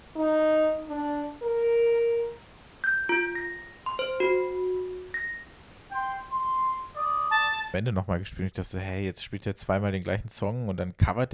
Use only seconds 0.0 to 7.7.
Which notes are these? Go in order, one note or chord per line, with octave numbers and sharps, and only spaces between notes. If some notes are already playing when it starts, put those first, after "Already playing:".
D#4
D4
A#4
G6
F4
A#6
C6
C5
F#4
A#6
G5 C6
C6
D5 D#6
A5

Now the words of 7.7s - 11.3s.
Ende nochmal gespielt. Und ich dachte, so, hey, jetzt spielt er zweimal den gleichen Song und dann covert